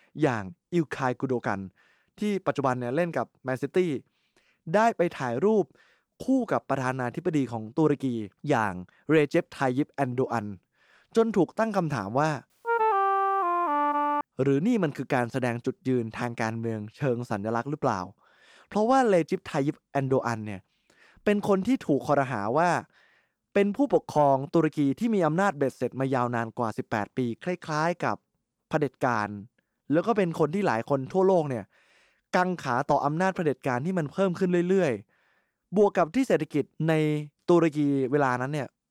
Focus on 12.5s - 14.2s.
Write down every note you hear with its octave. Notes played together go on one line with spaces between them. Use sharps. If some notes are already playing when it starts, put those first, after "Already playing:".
A#4
A4
G4
F4
D4
D4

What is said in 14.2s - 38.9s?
หรือนี่มันคือการแสดงจุดยืนทางการเมืองเชิงสัญลักษณ์หรือเปล่าเพราะว่าเรเจปไทยิปแอร์โดอันเนี่ยเป็นคนที่ถูกคอรหาว่า เป็นผู้ปกครองตุรกีที่มีอำนาจเบ็ดเสร็จมายาวนานกว่า 18 ปี คล้ายๆ กับ เผด็จการแล้วก็เป็นคนที่หลายคนทั่วโลกเนี่ยกังขาต่ออำนาจเผด็จการที่มันเพิ่มขึ้นเรื่อยๆ บวกกับที่เศรษฐกิจในตุรกีเวลานั้นเนี่ย